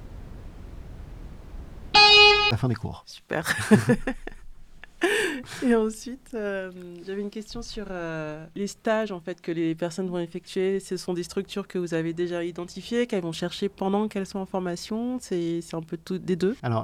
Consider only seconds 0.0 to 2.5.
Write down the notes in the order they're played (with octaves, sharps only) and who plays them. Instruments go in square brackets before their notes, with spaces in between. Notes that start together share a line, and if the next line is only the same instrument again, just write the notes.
[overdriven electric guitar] G#4